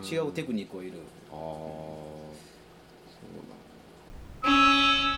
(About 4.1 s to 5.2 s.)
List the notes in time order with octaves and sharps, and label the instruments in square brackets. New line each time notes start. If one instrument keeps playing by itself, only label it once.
[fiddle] C#4 [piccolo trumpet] E6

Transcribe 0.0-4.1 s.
違うテクニックをいるああそうあん